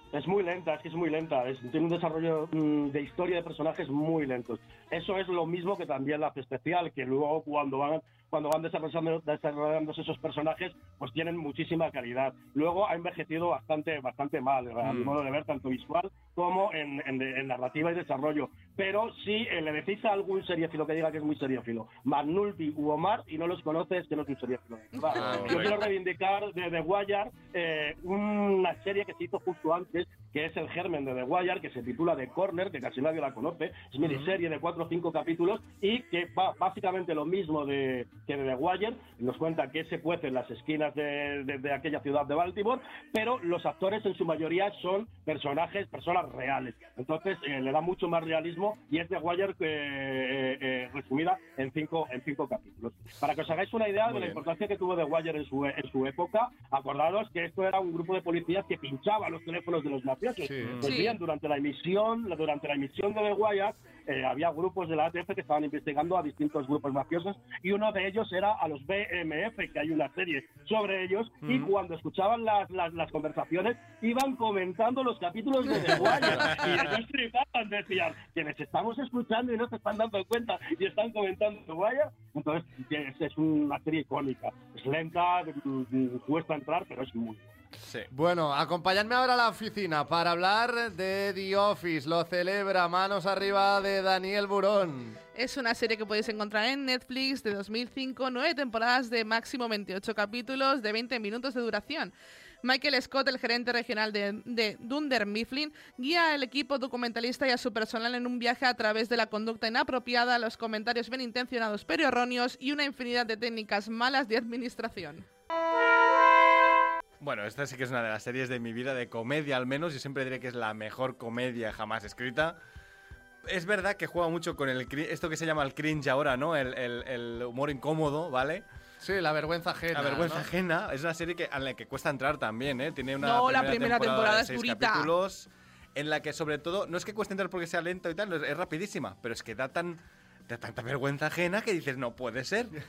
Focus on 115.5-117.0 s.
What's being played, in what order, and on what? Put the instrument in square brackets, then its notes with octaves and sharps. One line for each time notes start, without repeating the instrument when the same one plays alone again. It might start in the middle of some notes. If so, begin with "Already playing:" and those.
Already playing: [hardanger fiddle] E4
[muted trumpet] A#4
C5